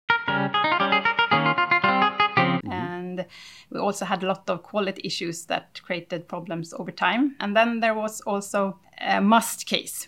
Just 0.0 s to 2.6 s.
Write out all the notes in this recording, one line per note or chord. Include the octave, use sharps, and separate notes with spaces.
A#4
C#3 G3 C#4 A#4
G#4
D#4
F4
G3 C#4 G4
G#4
A#4
A#4
D#3 A#3 C#4 G#4
F4
F4
F4
G3 C4 F4
G#4
G#4
C#3 F3 C4 G4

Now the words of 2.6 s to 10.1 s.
Mm-hmm. And we also had a lot of quality issues that created problems over time. And then there was also a must case.